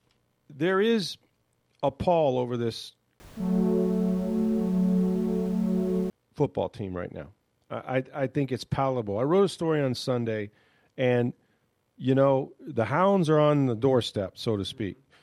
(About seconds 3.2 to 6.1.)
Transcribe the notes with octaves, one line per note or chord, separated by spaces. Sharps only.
F#3 A3